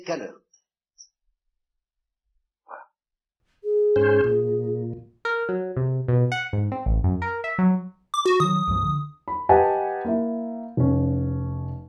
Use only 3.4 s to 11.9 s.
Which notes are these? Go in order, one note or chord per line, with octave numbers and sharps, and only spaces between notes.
G#4
G#2 C#4 C5
A#2
A#4
F#3
C3
B2
F#5
G#2
C4
A1
F#2
A#4
E5
F#3
D6
F#4
D#3 F#3 D#6
C#2 G2 F3
D3
B5
G4 B4 D#5 F#5 G#5 A5
A#3 E4
F1 C#4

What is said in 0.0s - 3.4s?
qu'à leur. Voilà.